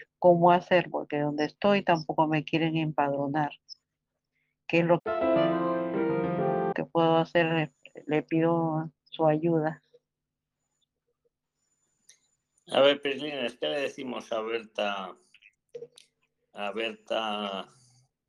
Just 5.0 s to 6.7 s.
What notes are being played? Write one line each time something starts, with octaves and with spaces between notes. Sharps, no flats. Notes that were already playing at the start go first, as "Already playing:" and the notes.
F4 A4 E5
C4 E4 E5
F3 D5
C5
E3 G3 A#4
F3
F3
F3 A3 G4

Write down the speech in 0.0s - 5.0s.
cómo hacer, porque donde estoy tampoco me quieren empadronar. ¿Qué es lo